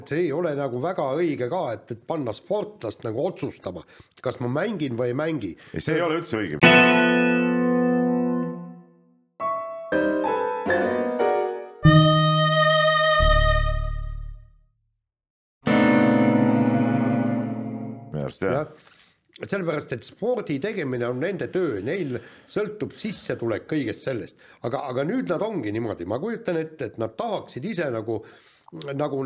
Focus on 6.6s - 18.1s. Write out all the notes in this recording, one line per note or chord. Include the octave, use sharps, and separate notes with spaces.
F3 B3 A4 E5
E5 C#6
G3 D#4 C5 G6
A4 B4 G#5 A5
G2 F4 F#4 C5 A6
A#3 B3 D#5
F#4 G#4 A#4 D5 F#5
D#3 D#5
D1
A#2 C#3 A3 B3 C4 D4 D#4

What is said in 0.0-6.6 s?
et see ei ole nagu väga õige ka, et, et panna sportlast nagu otsustama, kas ma mängin või ei mängi. ei, see ei ole üldse õige